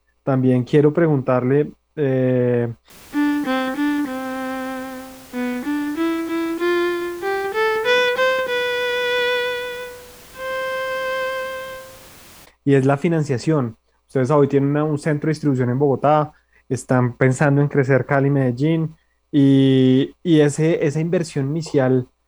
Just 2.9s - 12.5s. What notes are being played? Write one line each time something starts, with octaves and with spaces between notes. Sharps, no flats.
D4
C4
D4
C4
B3
D4
E4
E4
F4
G4
A4
B4
C5
B4
C5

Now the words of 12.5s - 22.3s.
y es la financiación. Ustedes hoy tienen un centro de distribución en Bogotá, están pensando en crecer Cali, Medellín, y, y ese, esa inversión inicial